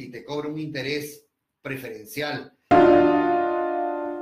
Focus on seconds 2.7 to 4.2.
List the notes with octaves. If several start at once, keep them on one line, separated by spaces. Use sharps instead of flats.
D4 F4 F#4 D#5 F5